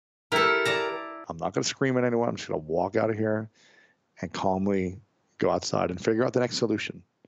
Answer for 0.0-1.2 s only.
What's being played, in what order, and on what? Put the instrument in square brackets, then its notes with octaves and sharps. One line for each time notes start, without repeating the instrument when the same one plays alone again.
[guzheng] E4 A4 [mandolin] G4 A#4
[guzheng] D5 A5 A#5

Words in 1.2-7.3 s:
I'm not going to scream at anyone. I'm just going to walk out of here and calmly go outside and figure out the next solution